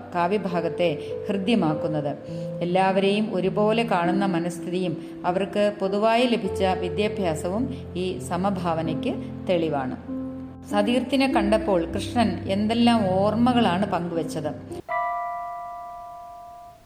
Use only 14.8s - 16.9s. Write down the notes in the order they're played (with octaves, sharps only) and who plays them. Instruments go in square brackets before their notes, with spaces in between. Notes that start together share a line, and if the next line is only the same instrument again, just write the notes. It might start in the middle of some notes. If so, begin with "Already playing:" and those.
[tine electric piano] E5 F5 B5 D6 B6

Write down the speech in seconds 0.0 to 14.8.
കാവ്യഭാഗത്തെ ഹൃദ്യമാക്കുന്നത്. എല്ലാവരെയും ഒരുപോലെ കാണുന്ന മനസ്ഥിതിയും അവർക്ക് പൊതുവായി ലഭിച്ച വിദ്യാഭ്യാസവും ഈ സമഭാവനയ്ക്ക് തെളിവാണ്. സതീർത്ഥിനെ കണ്ടപ്പോൾ കൃഷ്ണൻ എന്തെല്ലാം ഓർമ്മകളാണ് പങ്കുവച്ചത്.